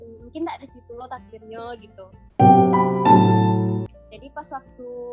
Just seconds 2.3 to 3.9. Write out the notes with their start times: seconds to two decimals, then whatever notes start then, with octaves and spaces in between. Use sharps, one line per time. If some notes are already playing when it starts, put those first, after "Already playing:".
2.39 C3 F#3 G5
2.73 B5
3.05 A2 F#3 A5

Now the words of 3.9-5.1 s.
Jadi pas waktu